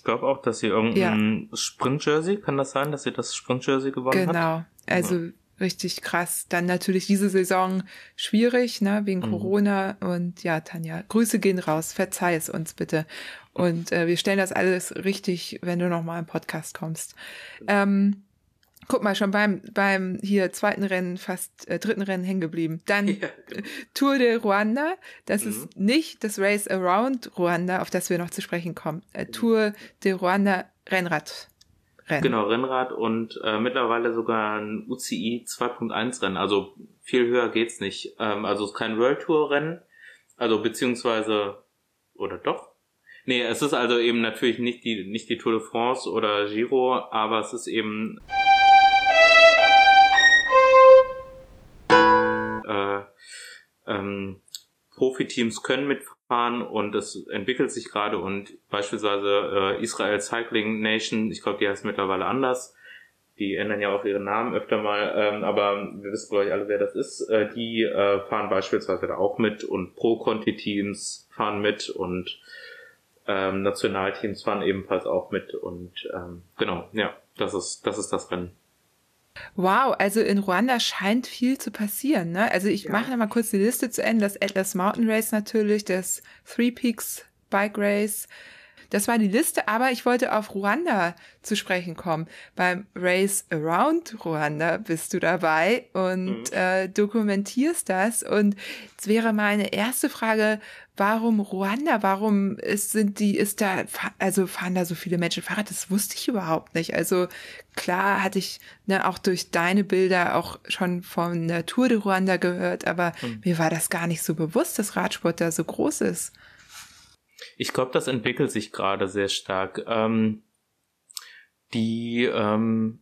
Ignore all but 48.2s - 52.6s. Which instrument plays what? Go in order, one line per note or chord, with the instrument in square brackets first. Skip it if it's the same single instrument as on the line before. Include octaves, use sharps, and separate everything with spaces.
[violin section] G5
E5
G5
A#6
C5
[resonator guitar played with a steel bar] A2 B4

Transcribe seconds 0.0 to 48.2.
Ich glaube auch, dass sie irgendein ja. Sprint-Jersey, kann das sein, dass sie das Sprint-Jersey gewonnen genau. hat? Genau, also ja. richtig krass. Dann natürlich diese Saison schwierig, ne, wegen mhm. Corona. Und ja, Tanja, Grüße gehen raus, verzeih es uns bitte. Und äh, wir stellen das alles richtig, wenn du nochmal im Podcast kommst. Ähm, Guck mal, schon beim, beim hier zweiten Rennen, fast äh, dritten Rennen hängen geblieben. Dann ja, genau. Tour de Ruanda. Das mhm. ist nicht das Race Around Ruanda, auf das wir noch zu sprechen kommen. Äh, Tour de Ruanda Rennrad. Rennen. Genau, Rennrad und äh, mittlerweile sogar ein UCI 2.1 Rennen. Also viel höher geht's nicht. Ähm, also es ist kein World Tour Rennen. Also beziehungsweise, oder doch? Nee, es ist also eben natürlich nicht die, nicht die Tour de France oder Giro, aber es ist eben,